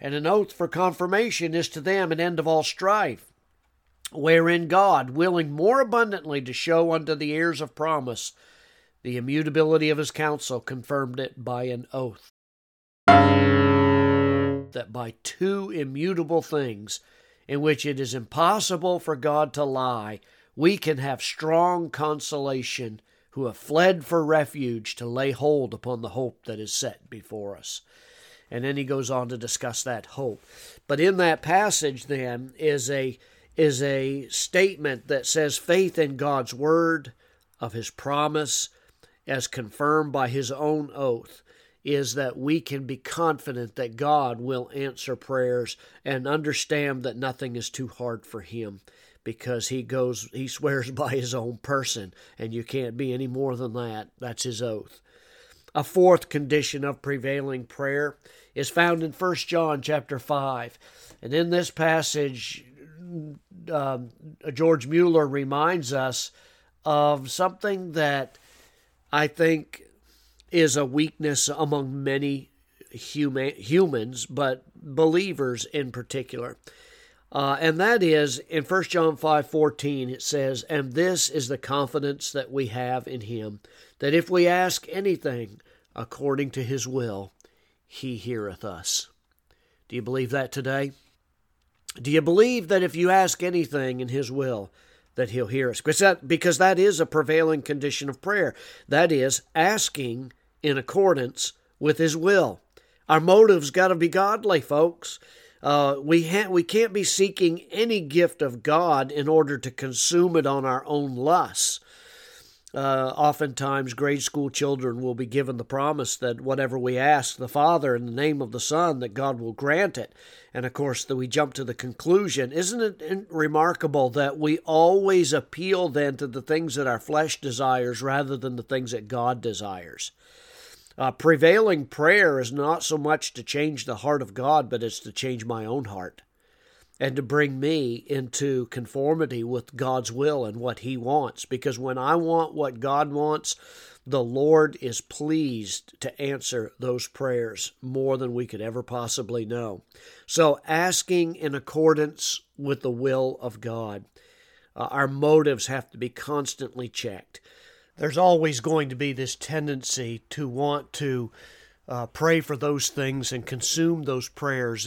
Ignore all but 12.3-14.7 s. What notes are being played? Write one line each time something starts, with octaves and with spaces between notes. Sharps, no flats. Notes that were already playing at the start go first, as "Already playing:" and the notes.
G2 C#3 F5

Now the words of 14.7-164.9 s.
that by two immutable things, in which it is impossible for God to lie, we can have strong consolation who have fled for refuge to lay hold upon the hope that is set before us. And then he goes on to discuss that hope. But in that passage, then, is a is a statement that says faith in God's word of his promise as confirmed by his own oath is that we can be confident that God will answer prayers and understand that nothing is too hard for him because he goes he swears by his own person. And you can't be any more than that. That's his oath a fourth condition of prevailing prayer is found in 1 John chapter 5 and in this passage uh, George Mueller reminds us of something that I think is a weakness among many human, humans, but believers in particular. Uh, and that is in 1 John 5:14 it says, "And this is the confidence that we have in him, that if we ask anything according to his will, he heareth us." Do you believe that today? Do you believe that if you ask anything in His will, that He'll hear us? Because that, because that is a prevailing condition of prayer. That is, asking in accordance with His will. Our motives got to be godly, folks. Uh, we ha- we can't be seeking any gift of God in order to consume it on our own lusts. Uh, oftentimes, grade school children will be given the promise that whatever we ask the Father in the name of the Son, that God will grant it. And of course, that we jump to the conclusion. Isn't it remarkable that we always appeal then to the things that our flesh desires rather than the things that God desires? Uh, prevailing prayer is not so much to change the heart of God, but it's to change my own heart and to bring me into conformity with God's will and what He wants. Because when I want what God wants, the Lord is pleased to answer those prayers more than we could ever possibly know. So, asking in accordance with the will of God. Uh, our motives have to be constantly checked. There's always going to be this tendency to want to uh, pray for those things and consume those prayers